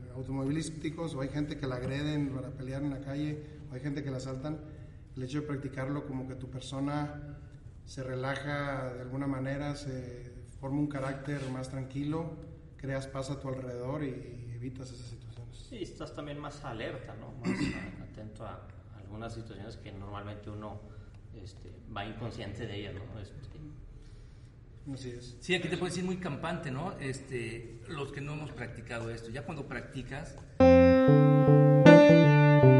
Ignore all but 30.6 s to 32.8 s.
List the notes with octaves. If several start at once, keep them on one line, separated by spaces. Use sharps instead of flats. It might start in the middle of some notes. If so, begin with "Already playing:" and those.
Already playing: F2 C4
D3
D3
E3 D4
E3
D3
C3